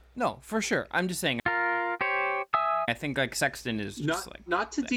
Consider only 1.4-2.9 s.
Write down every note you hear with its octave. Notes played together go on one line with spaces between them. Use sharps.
F4 A#4
G4 C5 C#5
E5 G#5 D#6 E6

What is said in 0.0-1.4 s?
No, for sure. I'm just saying.